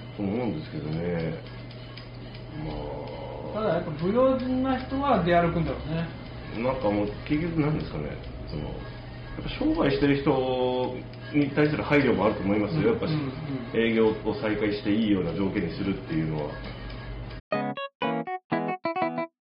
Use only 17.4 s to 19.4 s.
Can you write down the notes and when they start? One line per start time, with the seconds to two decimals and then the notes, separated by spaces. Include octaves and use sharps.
17.52 C#3 G#3 B3 D#5
17.77 C#5
18.02 E3 A#3 C#4 B4
18.27 F#4
18.52 E3 G#3 B3 E4
18.68 F#4
18.85 E4
18.96 F#4
19.02 E3 B3 E4
19.18 E4